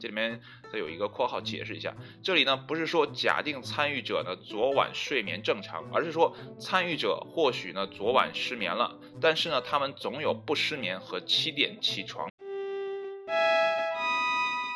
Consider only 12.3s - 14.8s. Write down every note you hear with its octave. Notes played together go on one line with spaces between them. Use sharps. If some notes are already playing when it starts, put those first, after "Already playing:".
G4
E5 G#5
B5 D#6